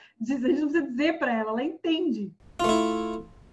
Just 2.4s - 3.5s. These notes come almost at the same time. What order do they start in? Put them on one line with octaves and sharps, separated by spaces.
F4 A3 E4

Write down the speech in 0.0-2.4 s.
dizer, a gente não precisa dizer para ela, ela entende.